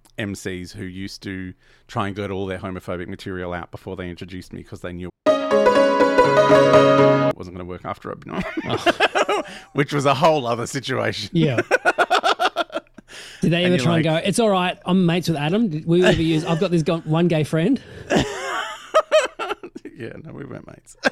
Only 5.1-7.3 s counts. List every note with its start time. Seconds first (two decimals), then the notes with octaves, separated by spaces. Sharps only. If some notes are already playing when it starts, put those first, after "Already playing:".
5.26 C#4 D#5
5.51 G#3 C#5
5.66 B4
5.75 C#4 C#5
6.00 C#4 B4
6.18 B4
6.24 C#3
6.37 D#5
6.49 C#3 D#5
6.55 C#5
6.73 C#3 D#5
6.98 C#3